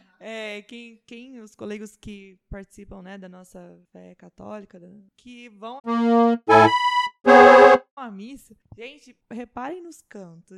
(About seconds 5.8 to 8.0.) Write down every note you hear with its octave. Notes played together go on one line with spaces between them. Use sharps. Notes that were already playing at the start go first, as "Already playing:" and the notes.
A#3
A2 E4 A4 G#5
B5
B3 C4 G#4 C5 C#5